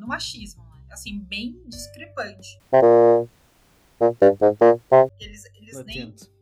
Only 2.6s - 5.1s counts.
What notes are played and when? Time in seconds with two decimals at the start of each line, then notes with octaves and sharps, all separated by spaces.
2.73 C3
2.82 A#2
4.01 A#2
4.21 G2
4.42 G#2
4.61 A#2
4.92 C3